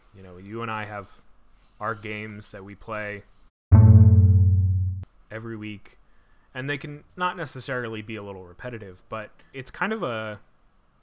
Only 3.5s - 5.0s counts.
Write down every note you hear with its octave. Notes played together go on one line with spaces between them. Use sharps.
F#2 A2 A3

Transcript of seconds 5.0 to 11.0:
every week, and they can not necessarily be a little repetitive, but it's kind of a